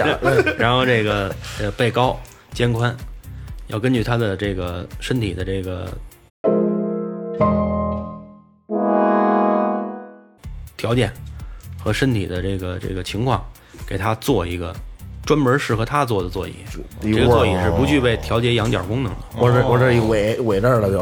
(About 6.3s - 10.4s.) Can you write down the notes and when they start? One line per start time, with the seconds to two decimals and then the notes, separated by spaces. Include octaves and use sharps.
6.44 F3 G#3 G#4 A#4 C5 E5
7.40 E1 D#5 C6
8.72 G#3 A#3 B3 E4 F#4 G#4